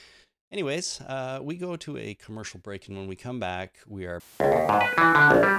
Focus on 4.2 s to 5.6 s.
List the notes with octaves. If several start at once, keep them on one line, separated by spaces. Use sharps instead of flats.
C#2
D#2
G#2
B4
E3
D3
A#1
G3